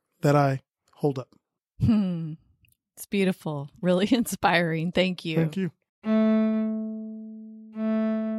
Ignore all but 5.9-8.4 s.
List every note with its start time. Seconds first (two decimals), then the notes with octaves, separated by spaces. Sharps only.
6.05 A3
7.76 A3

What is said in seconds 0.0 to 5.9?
that I hold up. Hmm. It's beautiful, really inspiring. Thank you. Thank you.